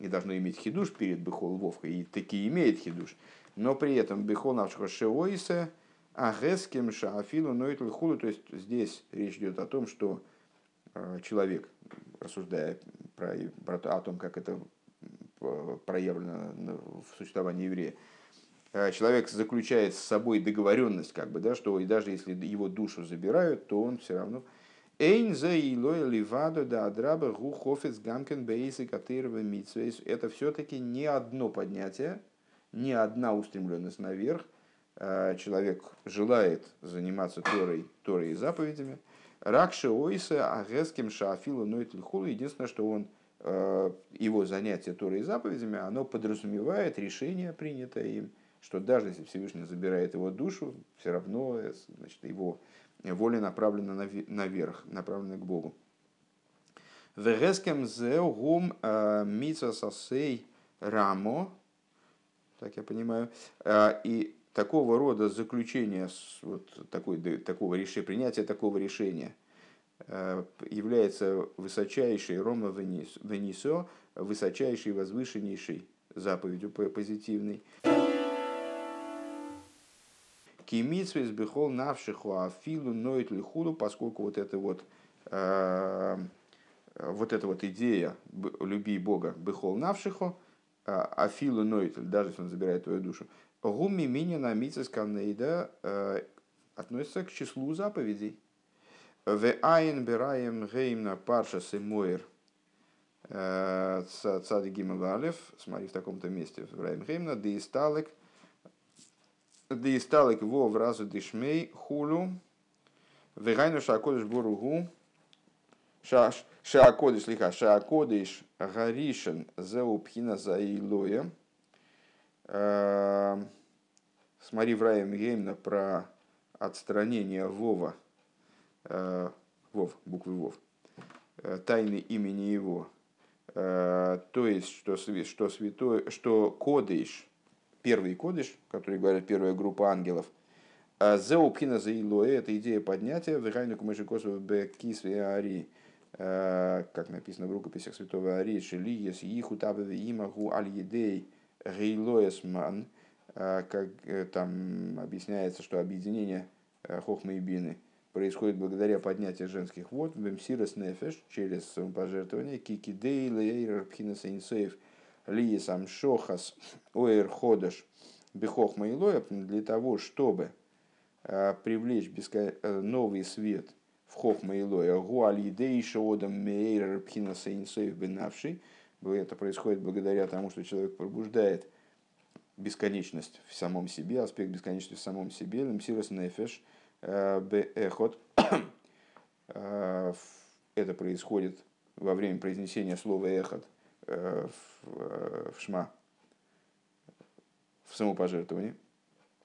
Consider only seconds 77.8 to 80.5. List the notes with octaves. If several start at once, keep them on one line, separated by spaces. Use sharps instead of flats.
B3 C#4 D4 E4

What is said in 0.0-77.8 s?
и должно иметь хидуш перед Бехол Вовкой, и таки имеет хидуш, но при этом Бехол шеоисе, Агеским шаафилу нойтл хулу, то есть здесь речь идет о том, что э, человек, рассуждая про, про о том, как это проявлено в существовании еврея, э, человек заключает с собой договоренность, как бы, да, что и даже если его душу забирают, то он все равно Эйн за илой ливадо да адраба гамкен бейсы катырова Это все-таки не одно поднятие, не одна устремленность наверх, Э, человек желает заниматься Торой, Торой и заповедями, Ракши Ойса Агеским Шаафилу Нойт Лихулу, единственное, что он, э, его занятие Торой и заповедями, оно подразумевает решение, принятое им, что даже если Всевышний забирает его душу, все равно э, значит, его воля направлена наверх, направлена к Богу. Вегескем зеугум митсасасей рамо, так я понимаю, и такого рода заключение, вот такой, такого решения, принятие такого решения э, является высочайшей Рома Венисо, высочайшей, возвышеннейшей заповедью позитивной.